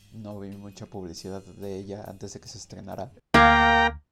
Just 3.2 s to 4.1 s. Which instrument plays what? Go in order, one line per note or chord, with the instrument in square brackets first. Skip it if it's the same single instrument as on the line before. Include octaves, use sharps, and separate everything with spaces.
[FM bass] D2 [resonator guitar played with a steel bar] A#3 A#4 F5 [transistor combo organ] G5 A#5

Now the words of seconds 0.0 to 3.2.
no vi mucha publicidad de ella antes de que se estrenara.